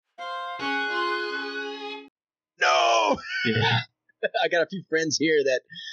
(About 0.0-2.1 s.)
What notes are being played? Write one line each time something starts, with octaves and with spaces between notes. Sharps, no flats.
C5 F5
C#4 G#4 C#5 F#6
F4 C6
C#4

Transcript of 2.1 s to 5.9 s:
no yeah. I got a few friends here that